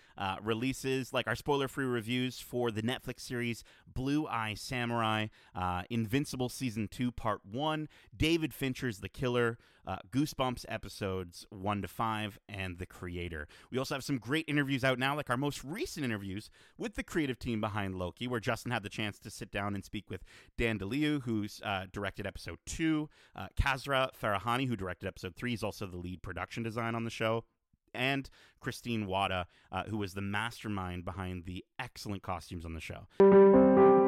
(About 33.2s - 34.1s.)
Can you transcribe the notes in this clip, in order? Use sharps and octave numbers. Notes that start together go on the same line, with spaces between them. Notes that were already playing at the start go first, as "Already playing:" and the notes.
Already playing: G3
G3
C4
G4